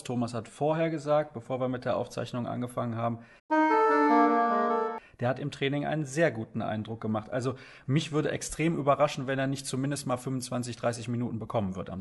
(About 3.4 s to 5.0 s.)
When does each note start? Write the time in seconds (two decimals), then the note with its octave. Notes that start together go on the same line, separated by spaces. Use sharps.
3.51 D#4
3.70 A4
3.90 D4
4.09 A#3
4.29 A#3
4.49 G#3
4.69 A4